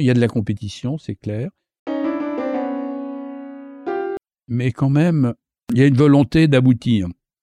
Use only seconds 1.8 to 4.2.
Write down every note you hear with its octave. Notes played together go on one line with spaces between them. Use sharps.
C#4 D#4
D4 E4
D4 E4
C4 D4
B3 C#4
F4 G4